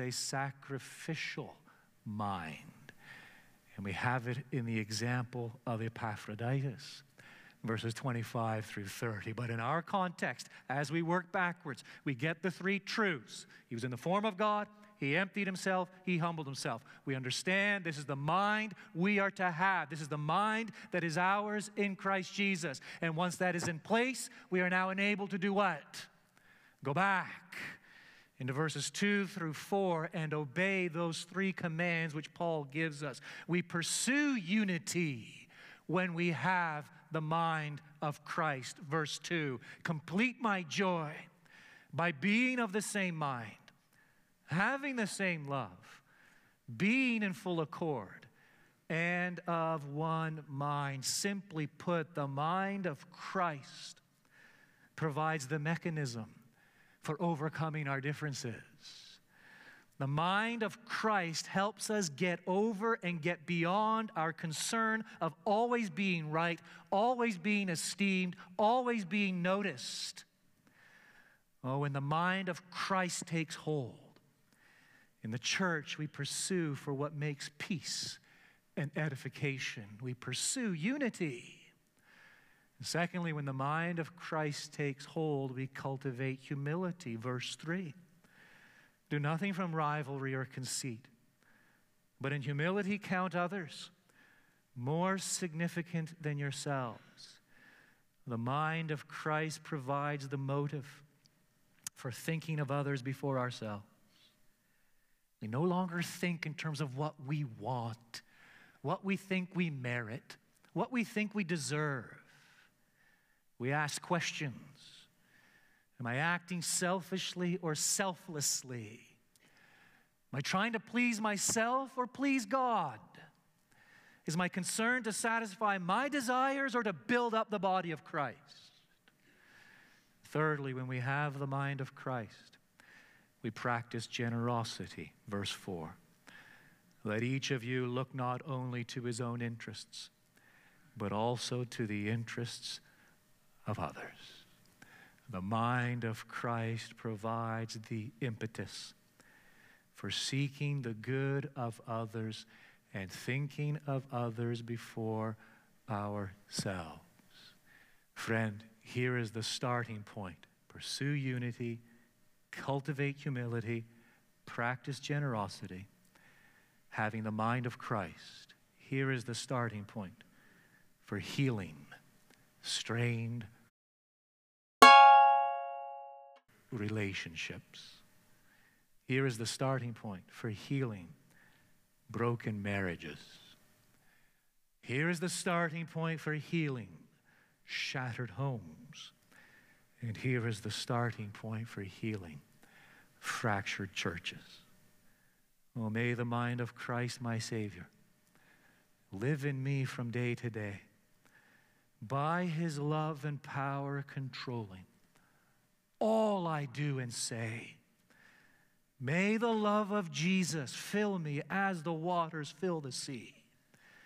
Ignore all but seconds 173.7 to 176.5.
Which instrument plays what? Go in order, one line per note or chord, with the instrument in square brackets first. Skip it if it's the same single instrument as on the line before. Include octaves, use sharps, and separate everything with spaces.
[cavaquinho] C#5 F5 G#5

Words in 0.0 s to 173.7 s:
a sacrificial mind. And we have it in the example of Epaphroditus verses 25 through 30. But in our context, as we work backwards, we get the three truths. He was in the form of God, he emptied himself, he humbled himself. We understand this is the mind we are to have. This is the mind that is ours in Christ Jesus. And once that is in place, we are now enabled to do what? Go back into verses 2 through 4 and obey those three commands which Paul gives us. We pursue unity when we have the mind of Christ. Verse 2 Complete my joy by being of the same mind, having the same love, being in full accord, and of one mind. Simply put, the mind of Christ provides the mechanism for overcoming our differences. The mind of Christ helps us get over and get beyond our concern of always being right, always being esteemed, always being noticed. Oh, when the mind of Christ takes hold, in the church we pursue for what makes peace and edification. We pursue unity. And secondly, when the mind of Christ takes hold, we cultivate humility. Verse 3. Do nothing from rivalry or conceit, but in humility count others more significant than yourselves. The mind of Christ provides the motive for thinking of others before ourselves. We no longer think in terms of what we want, what we think we merit, what we think we deserve. We ask questions Am I acting selfishly or selflessly? Am I trying to please myself or please God? Is my concern to satisfy my desires or to build up the body of Christ? Thirdly, when we have the mind of Christ, we practice generosity. Verse 4. Let each of you look not only to his own interests, but also to the interests of others. The mind of Christ provides the impetus for seeking the good of others and thinking of others before ourselves. Friend, here is the starting point pursue unity, cultivate humility, practice generosity, having the mind of Christ. Here is the starting point for healing strained